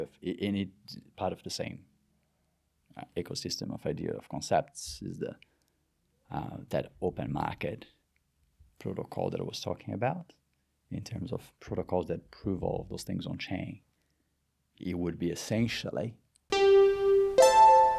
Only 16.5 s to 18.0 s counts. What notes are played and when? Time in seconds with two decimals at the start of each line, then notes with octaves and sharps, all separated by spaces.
16.52 G4
17.38 C5 E5 A5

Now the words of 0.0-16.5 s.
of any part of the same uh, ecosystem of idea of concepts is the uh, that open market protocol that I was talking about in terms of protocols that prove all of those things on chain. It would be essentially